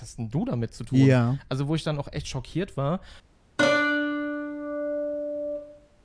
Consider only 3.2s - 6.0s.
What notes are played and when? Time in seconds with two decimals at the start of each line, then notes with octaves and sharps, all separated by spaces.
3.59 D4 D5